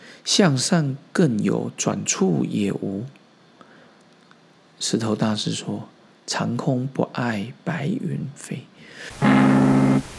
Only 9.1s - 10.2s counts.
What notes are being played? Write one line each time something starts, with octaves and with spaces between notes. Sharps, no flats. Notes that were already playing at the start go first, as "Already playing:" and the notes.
C#3 G#3 C4